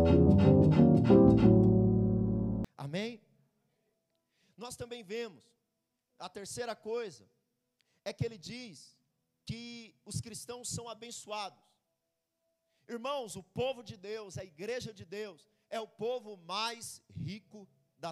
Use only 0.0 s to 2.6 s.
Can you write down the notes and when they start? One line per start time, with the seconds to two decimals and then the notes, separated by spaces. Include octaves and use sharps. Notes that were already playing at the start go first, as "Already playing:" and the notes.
Already playing: E2
0.10 C#3 F3
0.27 G2
0.43 D3 G3 C4
0.60 D#3
0.76 F#3 A#3 C#4
0.93 A#2
1.09 G3 C4 E4 G4
1.25 A1
1.42 A2 F#3